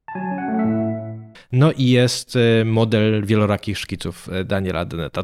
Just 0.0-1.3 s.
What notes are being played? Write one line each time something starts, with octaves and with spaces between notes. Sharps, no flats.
A5
F#3 G#5
C#4
F#5
A3
F#5
E5
A2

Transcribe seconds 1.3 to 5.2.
no i jest model wielorakich szkiców Daniela Deneta.